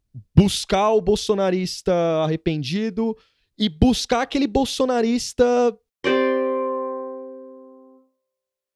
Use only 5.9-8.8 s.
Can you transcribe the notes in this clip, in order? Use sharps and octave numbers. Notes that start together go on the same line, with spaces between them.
C4 G4 D5 C6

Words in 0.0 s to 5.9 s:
buscar o bolsonarista arrependido e buscar aquele bolsonarista